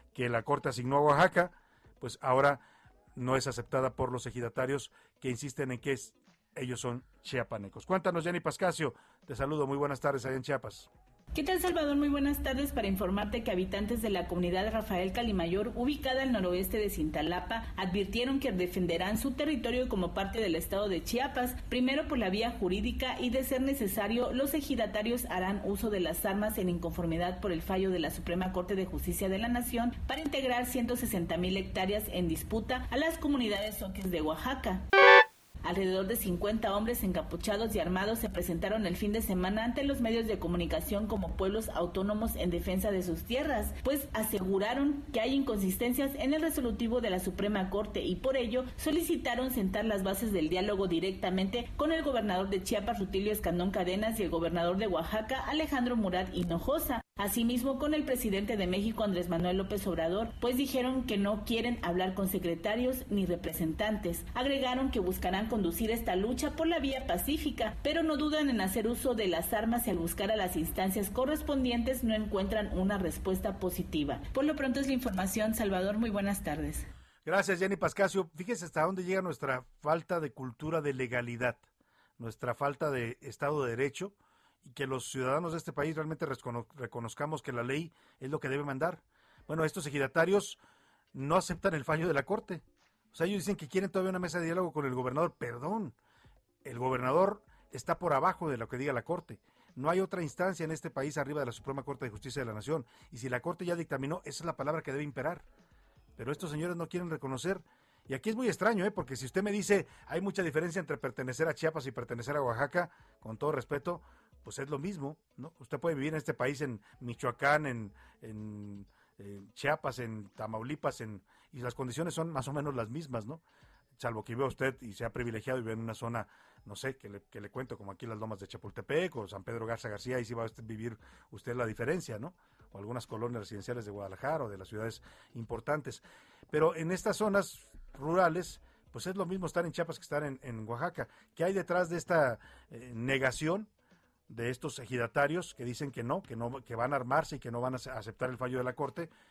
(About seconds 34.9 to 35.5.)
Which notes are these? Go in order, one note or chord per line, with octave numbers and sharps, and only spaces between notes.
G4 B4 C#5 A5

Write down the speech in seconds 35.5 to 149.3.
Alrededor de 50 hombres encapuchados y armados se presentaron el fin de semana ante los medios de comunicación como pueblos autónomos en defensa de sus tierras, pues aseguraron que hay inconsistencias en el resolutivo de la Suprema Corte y por ello solicitaron sentar las bases del diálogo directamente con el gobernador de Chiapas, Rutilio Escandón Cadenas, y el gobernador de Oaxaca, Alejandro Murat Hinojosa. Asimismo, con el presidente de México, Andrés Manuel López Obrador, pues dijeron que no quieren hablar con secretarios ni representantes. Agregaron que buscarán conducir esta lucha por la vía pacífica, pero no dudan en hacer uso de las armas y al buscar a las instancias correspondientes no encuentran una respuesta positiva. Por lo pronto es la información. Salvador, muy buenas tardes. Gracias, Jenny Pascasio. Fíjese hasta dónde llega nuestra falta de cultura de legalidad, nuestra falta de Estado de Derecho y que los ciudadanos de este país realmente reconozcamos que la ley es lo que debe mandar. Bueno, estos ejidatarios no aceptan el fallo de la Corte. O sea, ellos dicen que quieren todavía una mesa de diálogo con el gobernador. Perdón, el gobernador está por abajo de lo que diga la Corte. No hay otra instancia en este país arriba de la Suprema Corte de Justicia de la Nación. Y si la Corte ya dictaminó, esa es la palabra que debe imperar. Pero estos señores no quieren reconocer y aquí es muy extraño, ¿eh? porque si usted me dice hay mucha diferencia entre pertenecer a Chiapas y pertenecer a Oaxaca, con todo respeto, pues es lo mismo, ¿no? Usted puede vivir en este país, en Michoacán, en, en, Chiapas, en Tamaulipas, en, y las condiciones son más o menos las mismas, ¿no? Salvo que viva usted y sea privilegiado y vive en una zona, no sé, que le, que le cuento, como aquí las lomas de Chapultepec o San Pedro Garza García, y si va a vivir usted la diferencia, ¿no? O algunas colonias residenciales de Guadalajara o de las ciudades importantes. Pero en estas zonas rurales, pues es lo mismo estar en Chiapas que estar en, Oaxaca. ¿Qué hay detrás de esta eh, negación? De estos ejidatarios que dicen que no, que no, que van a armarse y que no van a aceptar el fallo de la corte,